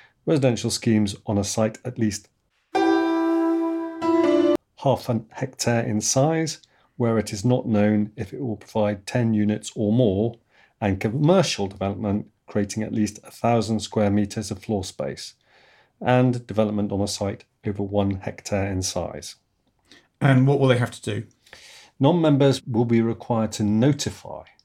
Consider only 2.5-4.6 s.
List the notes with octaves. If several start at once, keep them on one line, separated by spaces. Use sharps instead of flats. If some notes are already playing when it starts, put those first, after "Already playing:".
E4 G4
E4 F4
D4